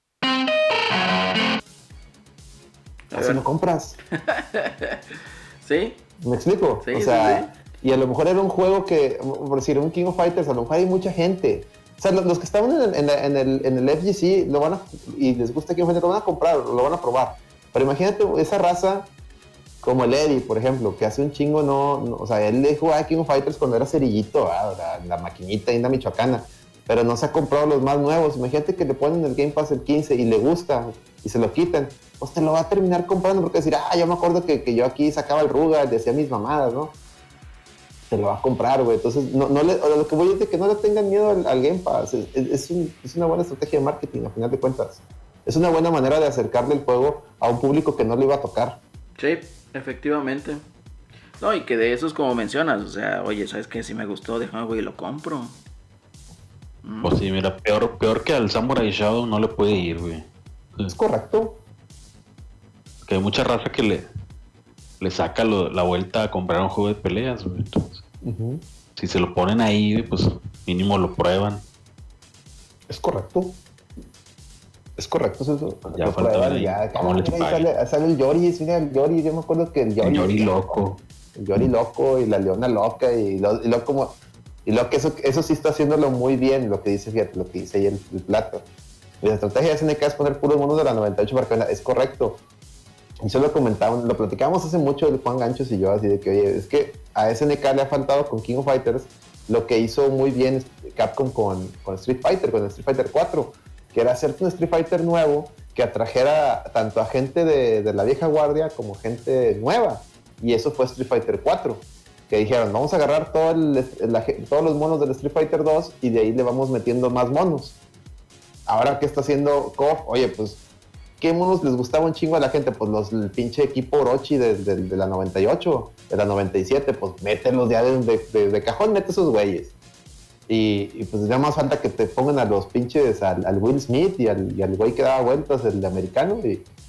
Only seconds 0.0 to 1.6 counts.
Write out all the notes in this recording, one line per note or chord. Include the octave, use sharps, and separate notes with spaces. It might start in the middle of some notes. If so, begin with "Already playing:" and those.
C4
D#5
A4 A#4
C2 F#3
F#2
A3 C4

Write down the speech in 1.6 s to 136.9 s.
así lo compras. ¿Sí? ¿Me explico? Sí, o sí, sea, y a lo mejor era un juego que, por decir, un King of Fighters, a lo mejor hay mucha gente. O sea, los, que estaban en el, en, el, en el FGC lo van a, y les gusta King of Fighters, lo van a comprar, lo van a probar. Pero imagínate esa raza como el Eddie, por ejemplo, que hace un chingo no, o sea, él le jugaba King of Fighters cuando era cerillito, la, la maquinita inda michoacana, pero no se ha comprado los más nuevos. Imagínate que le ponen el Game Pass el 15 y le gusta y se lo quitan, pues te lo va a terminar comprando porque decir, ah, yo me acuerdo que, que yo aquí sacaba el Ruga, decía mis mamadas, ¿no? Se lo va a comprar, güey. Entonces, no, no le, lo que voy es de que no le tengan miedo al, al Game Pass. Es, es, un, es una buena estrategia de marketing, al final de cuentas. Es una buena manera de acercarle el juego a un público que no le iba a tocar. Sí, efectivamente. No, y que de esos como mencionas, o sea, oye, ¿sabes qué? Si me gustó, déjame, güey, lo compro. Mm. Pues sí, mira, peor, peor que al Samurai Shadow no le puede ir, güey. Es correcto. Que hay mucha raza que le, le saca lo- la vuelta a comprar un juego de peleas, güey. Entonces, si se lo ponen ahí, pues mínimo lo prueban. Es correcto. Es correcto. Eso. Ya Lo prueban, ahí ya, cómo ah, mira, sale, sale el Yoris, mira el Yoris. Yo me acuerdo que el Yoris. El Yori loco. el Yori loco y la leona loca y lo, y lo como y lo que eso, eso sí está haciéndolo muy bien lo que dice fíjate lo que dice ahí el, el plato la estrategia de SNK es poner puros monos de la 98 para que venda. es correcto y eso lo comentábamos lo platicábamos hace mucho el Juan Ganchos y yo así de que oye es que a SNK le ha faltado con King of Fighters lo que hizo muy bien Capcom con, con Street Fighter con Street Fighter 4 que era hacerte un Street Fighter nuevo que atrajera tanto a gente de, de la vieja guardia como gente nueva. Y eso fue Street Fighter 4 que dijeron vamos a agarrar todo el- todos los monos del Street Fighter 2 y de ahí le vamos metiendo más monos ahora que está haciendo KOF oye pues ¿qué monos les gustaba un chingo a la gente? Pues los el pinche equipo Orochi de, de- de la 98 de la 97 pues mételos ya de, de- de- de cajón mete esos güeyes y, y, pues ya más falta que te pongan a los pinches al, al Will Smith y al, y al güey que daba vueltas el de americano y,